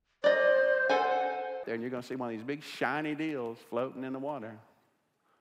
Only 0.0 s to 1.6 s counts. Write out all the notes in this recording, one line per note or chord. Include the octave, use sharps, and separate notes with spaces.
C5 D5 D#5
A4 C5 F#5 G#5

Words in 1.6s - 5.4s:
there and you're going to see one of these big shiny deals floating in the water.